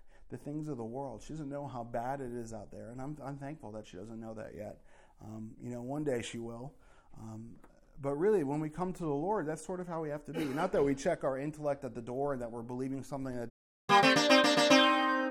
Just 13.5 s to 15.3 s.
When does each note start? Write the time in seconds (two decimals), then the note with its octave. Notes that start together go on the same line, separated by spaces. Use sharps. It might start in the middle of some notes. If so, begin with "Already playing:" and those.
13.89 G3 A#3
14.03 A3 C4
14.16 A#3 D4
14.29 C4 D#4
14.44 A#3 D4
14.57 A#3 D4
14.70 C4 D#4